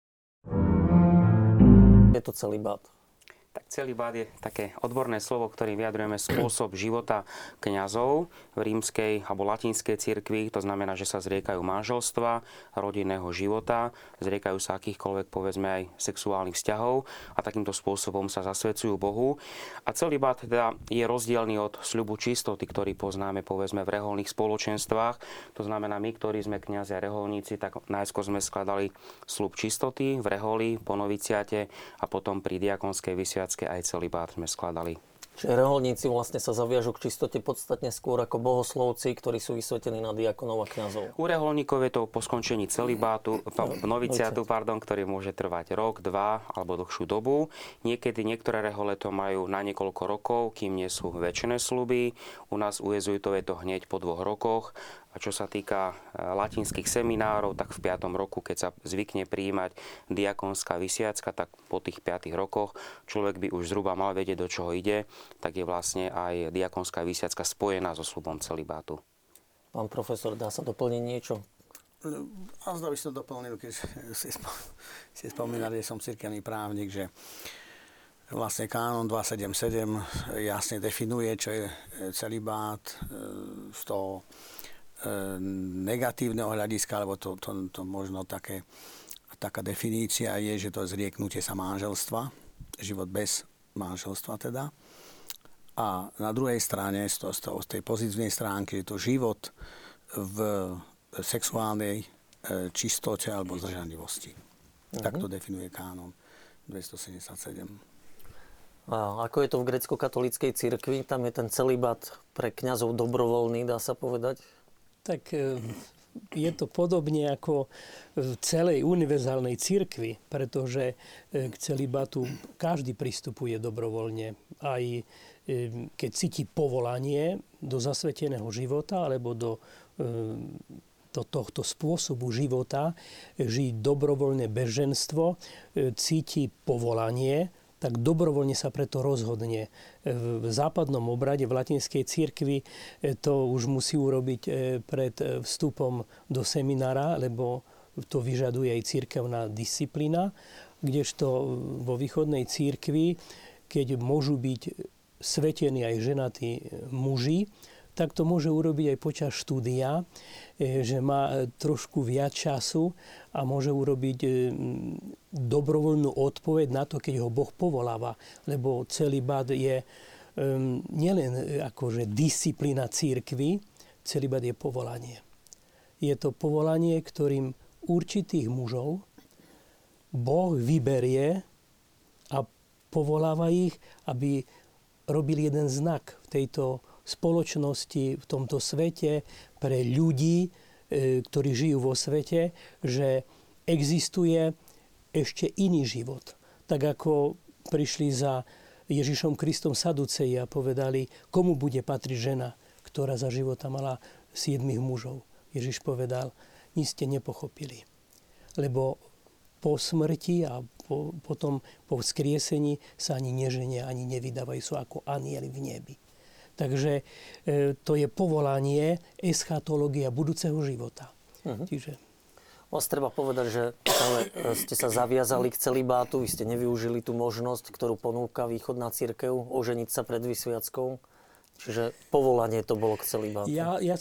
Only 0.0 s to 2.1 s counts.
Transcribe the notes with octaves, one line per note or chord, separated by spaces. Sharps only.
F#1 E2 G2
F3
A2
A1 C3 G3 B3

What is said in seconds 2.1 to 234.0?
je to celibát? Tak celibát je také odborné slovo, ktorým vyjadrujeme spôsob života kňazov v rímskej alebo latinskej cirkvi. To znamená, že sa zriekajú manželstva, rodinného života, zriekajú sa akýchkoľvek, povedzme, aj sexuálnych vzťahov a takýmto spôsobom sa zasvedcujú Bohu. A celibát teda je rozdielný od sľubu čistoty, ktorý poznáme, povedzme, v reholných spoločenstvách. To znamená, my, ktorí sme kňazi a reholníci, tak najskôr sme skladali sľub čistoty v reholi, po noviciate a potom pri diakonskej vysiaľ Viacké aj celibát sme skladali. Čiže reholníci vlastne sa zaviažu k čistote podstatne skôr ako bohoslovci, ktorí sú vysvetení na diakonov a kňazov. U reholníkov je to po skončení celibátu, noviciátu, pardon, ktorý môže trvať rok, dva alebo dlhšiu dobu. Niekedy niektoré rehole to majú na niekoľko rokov, kým nie sú väčšie sluby. U nás u jezuitov je to hneď po dvoch rokoch a čo sa týka e, latinských seminárov, tak v 5. roku, keď sa zvykne prijímať diakonská vysiacka, tak po tých 5 rokoch človek by už zhruba mal vedieť, do čoho ide, tak je vlastne aj diakonská vysiacka spojená so slubom celibátu. Pán profesor, dá sa doplniť niečo? A zda by som doplnil, keď si spomínali, že som cirkevný právnik, že vlastne kánon 277 jasne definuje, čo je celibát e, z toho E, negatívneho hľadiska, alebo to, to, to možno také, taká definícia je, že to je zrieknutie sa manželstva, život bez manželstva teda. A na druhej strane, z, to, z, tej pozitívnej stránky, je to život v sexuálnej e, čistote alebo zdržanlivosti. Uh-huh. Tak to definuje kánon 277. A ako je to v grecko-katolíckej cirkvi? Tam je ten celibát pre kňazov dobrovoľný, dá sa povedať? Tak e, je to podobne ako v celej univerzálnej cirkvi, pretože e, k celibatu každý pristupuje dobrovoľne. Aj e, keď cíti povolanie do zasveteného života alebo do, do tohto spôsobu života, žiť dobrovoľné beženstvo, cíti povolanie, tak dobrovoľne sa preto rozhodne. V západnom obrade, v latinskej cirkvi e, to už musí urobiť e, pred e, vstupom do seminára, lebo to vyžaduje aj církevná disciplína, kdežto vo východnej církvi, keď môžu byť svetení aj ženatí muži, tak to môže urobiť aj počas štúdia, e, že má e, trošku viac času a môže urobiť e, dobrovoľnú odpoveď na to, keď ho Boh povoláva. Lebo celý bad je nielen akože disciplína církvy, bad je povolanie. Je to povolanie, ktorým určitých mužov Boh vyberie a povoláva ich, aby robili jeden znak v tejto spoločnosti, v tomto svete, pre ľudí, e, ktorí žijú vo svete, že existuje ešte iný život. Tak ako prišli za Ježišom Kristom Saduceji a povedali, komu bude patriť žena, ktorá za života mala siedmých mužov. Ježiš povedal, ni ste nepochopili. Lebo po smrti a po, potom po vzkriesení sa ani neženia, ani nevydávajú, sú ako anieli v nebi. Takže e, to je povolanie eschatológia budúceho života. Uh-huh. Čiže... Vás treba povedať, že e, ste sa zaviazali k celibátu, vy ste nevyužili tú možnosť, ktorú ponúka východná církev, oženiť sa pred vysviackou. Čiže povolanie to bolo k celibátu. Ja, ja